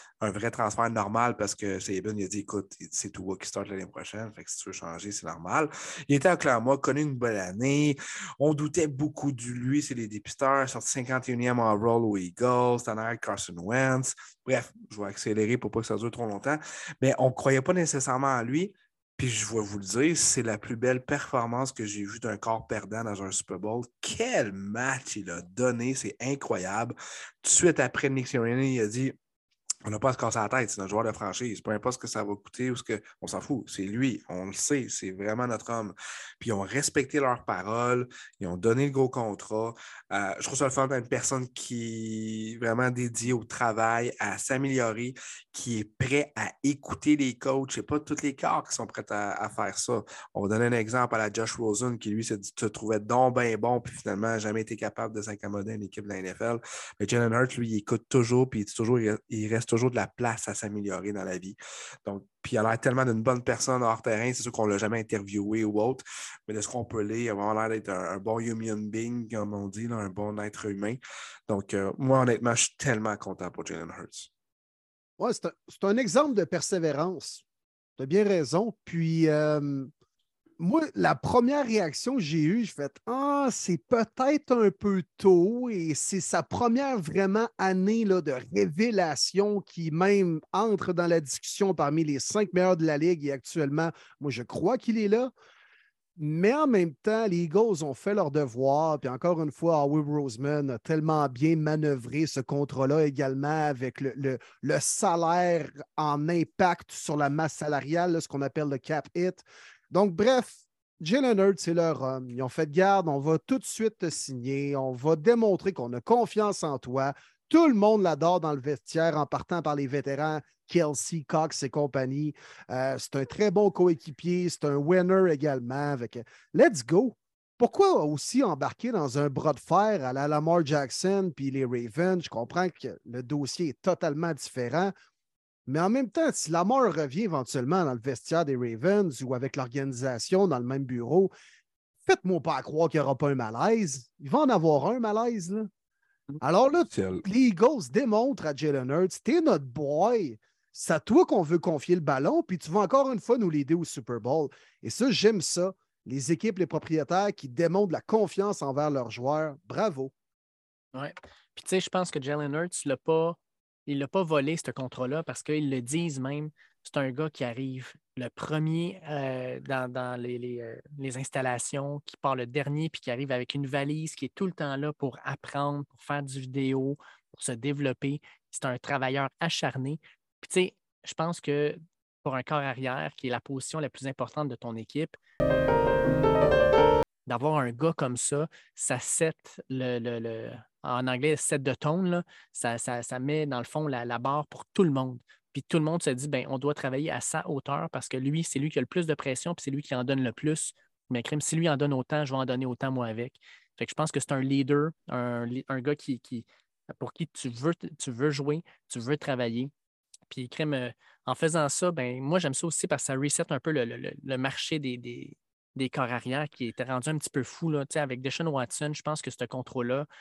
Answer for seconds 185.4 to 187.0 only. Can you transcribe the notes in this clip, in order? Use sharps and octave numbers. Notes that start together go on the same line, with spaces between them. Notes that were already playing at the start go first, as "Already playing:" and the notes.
Already playing: D2 C3 D#3 C5 D5 D#5
C5
D2 A#4
C5
C3 D#3
A4
D#5
D2 D5
C5
D5
A4
D3 A#4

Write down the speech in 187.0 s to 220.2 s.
d'avoir un gars comme ça, ça set le, en anglais, set de tone, ça, ça, met dans le fond la, barre pour tout le monde. Puis tout le monde se dit, ben, on doit travailler à sa hauteur parce que lui, c'est lui qui a le plus de pression, puis c'est lui qui en donne le plus. Mais crime, si lui en donne autant, je vais en donner autant moi avec. Fait que je pense que c'est un leader, un, gars qui, pour qui tu veux, jouer, tu veux travailler. Puis crime, euh, en faisant ça, ben, moi j'aime ça aussi parce que ça reset un peu le, marché des, corps arrière qui était rendu un petit peu fou. Là. Avec Deshaun Watson, je pense que ce contrat-là,